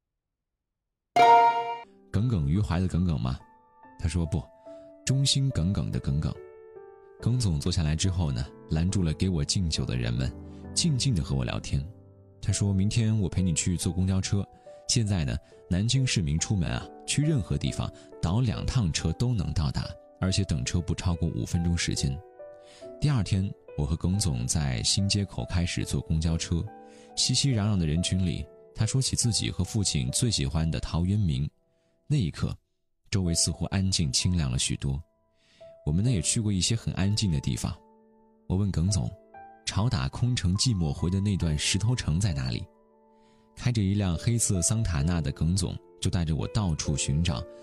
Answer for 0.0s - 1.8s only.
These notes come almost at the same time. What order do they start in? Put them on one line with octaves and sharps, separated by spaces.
F5 A#4 A#5